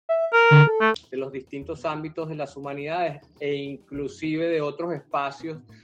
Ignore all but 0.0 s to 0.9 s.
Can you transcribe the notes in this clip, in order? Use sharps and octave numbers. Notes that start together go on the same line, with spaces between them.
E5
A#4 F6
D3
A4
A3